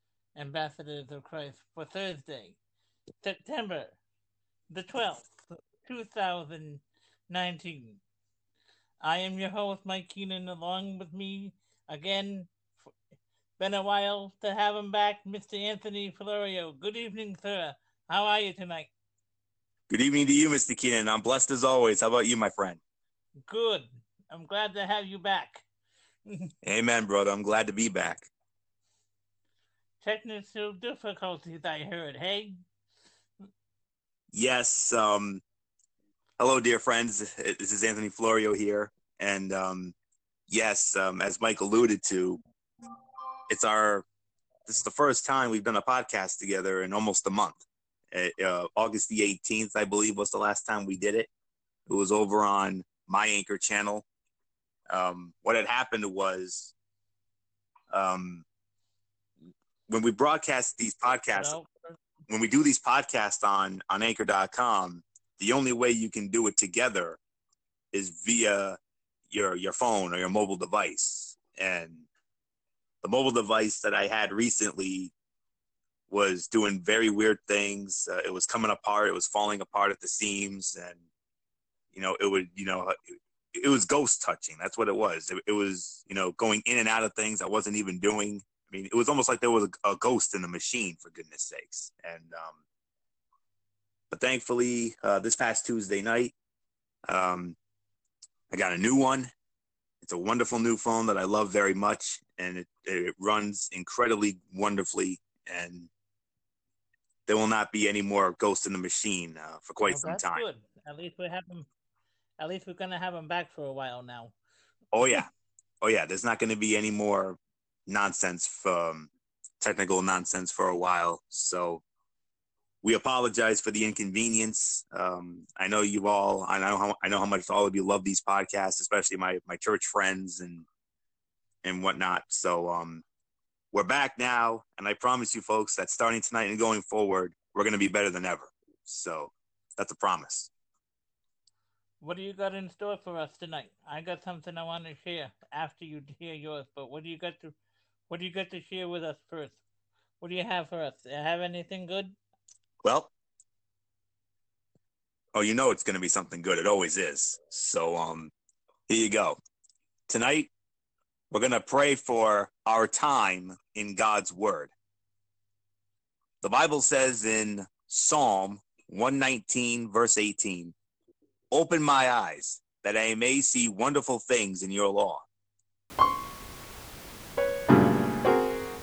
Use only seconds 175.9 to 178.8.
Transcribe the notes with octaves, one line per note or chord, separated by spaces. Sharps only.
C6 C#6
B4 C#5
G2 A#2 C#3 F#3 G3 A3
C4 F#4 G#4 A#4